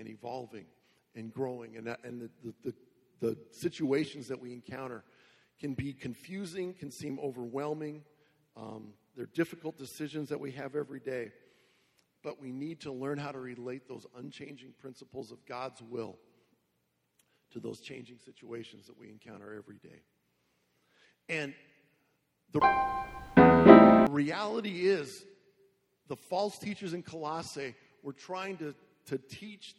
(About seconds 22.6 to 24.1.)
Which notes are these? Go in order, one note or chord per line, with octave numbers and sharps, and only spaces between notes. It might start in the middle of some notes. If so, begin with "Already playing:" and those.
G5 C6
E2 B3
A2 G3 C4 D#4 E4 G4